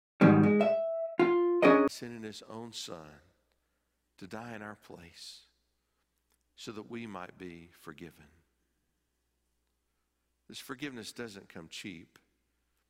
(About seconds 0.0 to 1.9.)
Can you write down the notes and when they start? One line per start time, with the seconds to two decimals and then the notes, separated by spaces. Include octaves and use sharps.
0.21 G#2 B2 D#3 G3
0.43 G#3
0.61 E5
1.19 F4
1.62 C#4 D4 G#4 A#4 D#5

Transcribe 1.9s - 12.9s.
sending His own Son to die in our place so that we might be forgiven. This forgiveness doesn't come cheap.